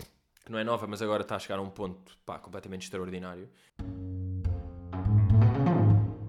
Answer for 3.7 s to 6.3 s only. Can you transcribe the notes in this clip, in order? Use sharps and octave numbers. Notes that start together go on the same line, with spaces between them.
F#2
F2
F#2
G#2
F#2
A2
B2
C#3
F3
G#2
F#2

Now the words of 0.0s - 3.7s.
que não é nova, mas agora está a chegar a um ponto, pá, completamente extraordinário,